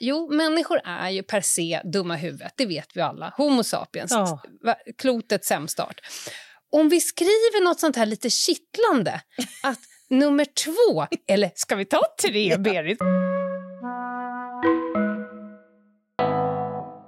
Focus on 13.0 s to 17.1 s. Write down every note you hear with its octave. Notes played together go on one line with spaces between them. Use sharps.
F#3 C#5
B3
E4 B4 C6
G#3 B4
G#1 B3 E5